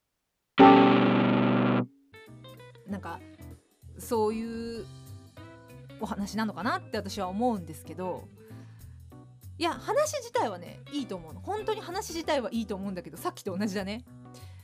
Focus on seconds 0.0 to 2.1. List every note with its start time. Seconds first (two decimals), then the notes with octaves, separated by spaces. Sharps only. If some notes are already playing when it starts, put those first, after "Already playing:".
0.59 B2 G3 C#4 G4 A4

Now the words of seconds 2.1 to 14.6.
なんかそういうお話なのかなって私は思うんですけどいや話自体はねいいと思うの。本当に話自体はいいと思うんだけどさっきと同じだね。